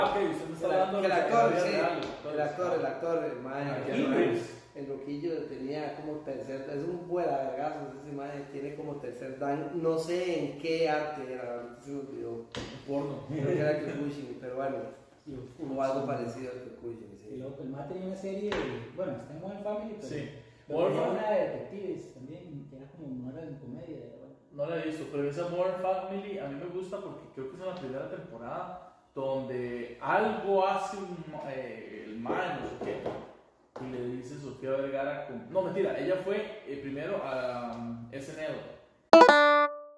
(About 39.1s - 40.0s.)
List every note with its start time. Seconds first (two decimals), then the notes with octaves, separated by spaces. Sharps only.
39.13 E4
39.21 B4
39.29 D4